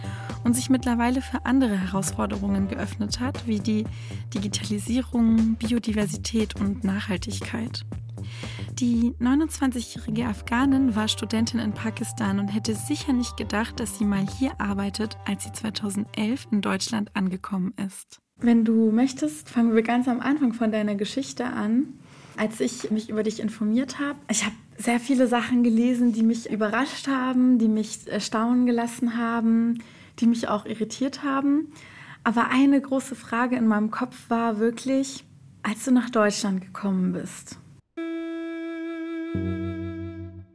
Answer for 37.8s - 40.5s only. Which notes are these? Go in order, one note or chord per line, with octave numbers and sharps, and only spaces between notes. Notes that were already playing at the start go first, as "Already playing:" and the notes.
E4
F#2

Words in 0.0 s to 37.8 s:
und sich mittlerweile für andere Herausforderungen geöffnet hat, wie die Digitalisierung, Biodiversität und Nachhaltigkeit. Die 29-jährige Afghanin war Studentin in Pakistan und hätte sicher nicht gedacht, dass sie mal hier arbeitet, als sie 2011 in Deutschland angekommen ist. Wenn du möchtest, fangen wir ganz am Anfang von deiner Geschichte an. Als ich mich über dich informiert habe, ich habe sehr viele Sachen gelesen, die mich überrascht haben, die mich staunen gelassen haben, die mich auch irritiert haben. Aber eine große Frage in meinem Kopf war wirklich, als du nach Deutschland gekommen bist,